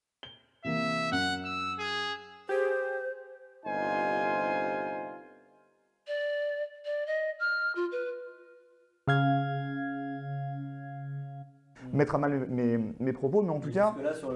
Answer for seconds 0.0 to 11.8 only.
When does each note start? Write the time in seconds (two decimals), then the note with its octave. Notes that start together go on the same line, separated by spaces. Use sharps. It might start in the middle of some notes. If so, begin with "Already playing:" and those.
0.23 G7
0.64 C3 E3 A#3 E5
1.12 F#2 F#5
1.44 E6
1.79 G#4
2.49 G4 G#4 C5
3.66 G1 C3 D#4 F4 C5 G#5
6.07 D5
6.85 D5
7.06 D#5
7.39 F6
7.75 F4
7.91 B4
9.07 C#3 F5 G#6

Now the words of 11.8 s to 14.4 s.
mm. mettre à mal mes, mes, propos, mais en tout cas,